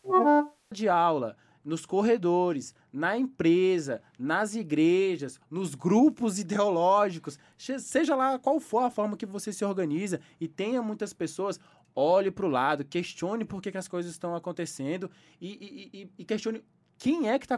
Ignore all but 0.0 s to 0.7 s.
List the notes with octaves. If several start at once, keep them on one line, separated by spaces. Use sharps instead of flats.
C3
F#4
A#3
D4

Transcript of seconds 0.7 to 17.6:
de aula, nos corredores, na empresa, nas igrejas, nos grupos ideológicos, seja lá qual for a forma que você se organiza e tenha muitas pessoas, olhe para o lado, questione por que, que as coisas estão acontecendo e, e, e, e questione quem é que está